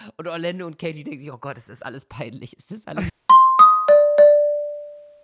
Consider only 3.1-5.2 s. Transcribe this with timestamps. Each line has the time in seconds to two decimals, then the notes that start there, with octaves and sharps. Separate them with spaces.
3.30 C6
3.59 D#6
3.88 D5
4.18 D5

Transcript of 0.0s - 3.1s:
Und Orlando und Katie denken sich, oh Gott, ist das alles peinlich, ist das alles